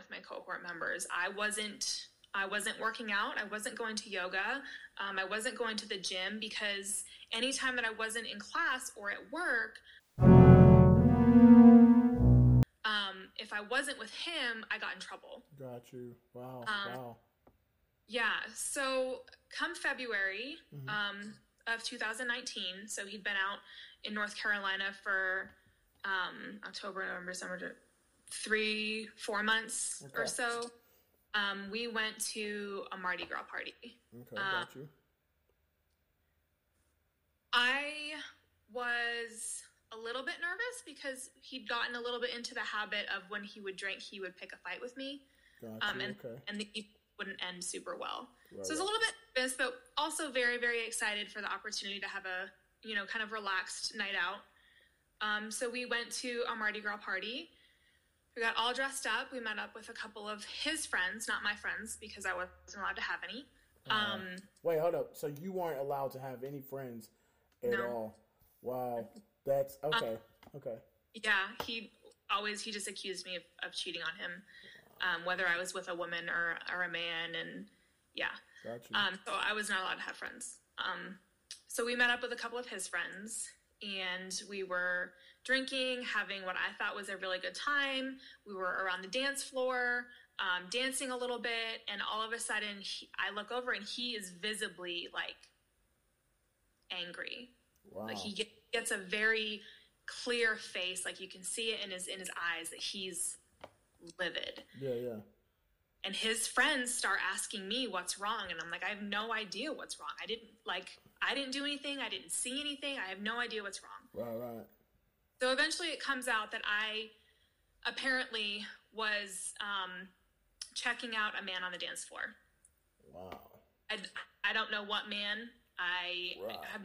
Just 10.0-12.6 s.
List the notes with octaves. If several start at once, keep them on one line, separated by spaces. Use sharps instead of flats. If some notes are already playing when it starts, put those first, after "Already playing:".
F1 F2 B2 D3 F#3 A3
A#3 B3
B1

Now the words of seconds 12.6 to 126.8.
um, if I wasn't with him, I got in trouble. Got you. Wow. um, wow. Yeah. So come February Mm-hmm. um, of 2019, so he'd been out in North Carolina for um, October, November, December, three, four months or so. Um, we went to a Mardi Gras party. Okay, uh, got you. I was a little bit nervous because he'd gotten a little bit into the habit of when he would drink, he would pick a fight with me. Got um, and okay. and the wouldn't end super well. Right, so I was a little bit nervous, but also very, very excited for the opportunity to have a you know kind of relaxed night out. Um, so we went to a Mardi Gras party. We got all dressed up. We met up with a couple of his friends, not my friends, because I wasn't allowed to have any. Um, Wait, hold up. So you weren't allowed to have any friends at No. all? Wow. That's okay. okay. Yeah, he always he just accused me of, of cheating on him, um, whether I was with a woman or or a man, and yeah. Got you. Um, so I was not allowed to have friends. Um, so we met up with a couple of his friends, and we were drinking, having what I thought was a really good time. We were around the dance floor, um, dancing a little bit, and all of a sudden, he, I look over and he is visibly like angry. Wow. Like he get, gets a very clear face, like you can see it in his in his eyes that he's livid. yeah, yeah. And his friends start asking me what's wrong, and I'm like, I have no idea what's wrong. I didn't like, I didn't do anything. I didn't see anything. I have no idea what's wrong. Right, right. So eventually, it comes out that I apparently was um, checking out a man on the dance floor. Wow. I, I don't know what man. I, Right. Have